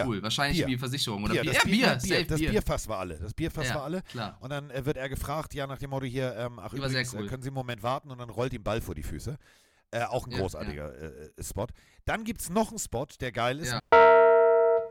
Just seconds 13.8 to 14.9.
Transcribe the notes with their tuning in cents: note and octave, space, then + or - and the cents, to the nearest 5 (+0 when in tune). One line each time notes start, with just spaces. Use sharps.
A#4 -5 E5 +0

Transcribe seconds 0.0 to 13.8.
cool. Wahrscheinlich Bier. wie Versicherung oder Bier, Bier. das Ja, Bier, Bier, Bier, das Bier. Bierfass war alle. Das Bierfass Ja, war alle. klar. Und dann äh, wird er gefragt, ja, nach dem Motto hier, ähm, ach übrigens, cool. äh, können Sie einen Moment warten und dann rollt ihm Ball vor die Füße. Äh, auch ein Ja, großartiger Äh, äh, Spot. Dann gibt es noch einen Spot, der geil ist Ja.